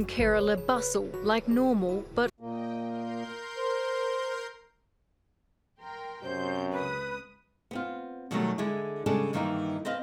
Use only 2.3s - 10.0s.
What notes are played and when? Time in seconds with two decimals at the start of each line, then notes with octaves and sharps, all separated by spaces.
2.40 A#2 A#3 D#5 G5
2.82 A#4 C6 G6
3.57 C5
5.80 A#4 G5 C6
6.23 F#2 C3 C5 G6
6.72 C#2 B4 D#6
7.71 B3 C4 F4
8.31 B2 D#3 F#3 G3 A3
8.58 D3 G#3 E4
9.06 C#3 G3 G#3 D4 A4
9.33 G2 D#3 E3 A#3 C#4 D#4
9.85 C4 B4 D#5 F5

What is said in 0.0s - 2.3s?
Kerala bustle like normal, but